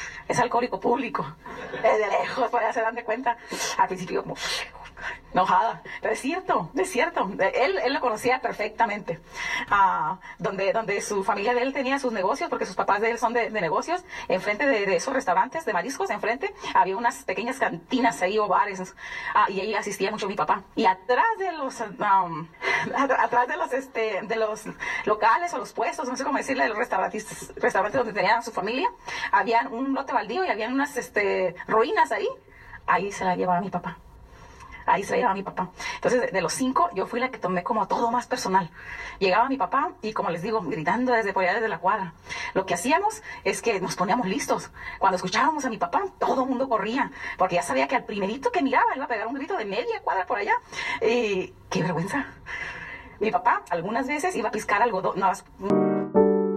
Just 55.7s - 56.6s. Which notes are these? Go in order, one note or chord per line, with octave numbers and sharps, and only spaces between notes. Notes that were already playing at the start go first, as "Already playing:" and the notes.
Already playing: D3 G3 A#3 D#4 F#4
G3 D4 F#4 A4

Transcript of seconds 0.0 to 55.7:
es alcohólico público. Desde lejos, para se dan de cuenta. Al principio como, enojada. Pero es cierto, es cierto. Él, él lo conocía perfectamente. Ah, donde, donde su familia de él tenía sus negocios, porque sus papás de él son de, negocios, enfrente de, de, esos restaurantes de mariscos, enfrente había unas pequeñas cantinas ahí o bares. Ah, y ahí asistía mucho mi papá. Y atrás de los, um, atrás de los, este, de los locales o los puestos, no sé cómo decirle, los restaurantes, restaurantes donde tenían su familia, había un lote baldío y habían unas, este, ruinas ahí. Ahí se la llevaba mi papá ahí se llevaba mi papá. Entonces, de los cinco, yo fui la que tomé como todo más personal. Llegaba mi papá y, como les digo, gritando desde por allá, desde la cuadra. Lo que hacíamos es que nos poníamos listos. Cuando escuchábamos a mi papá, todo el mundo corría, porque ya sabía que al primerito que miraba iba a pegar un grito de media cuadra por allá. Qué vergüenza. Mi papá algunas veces iba a piscar algodón, no,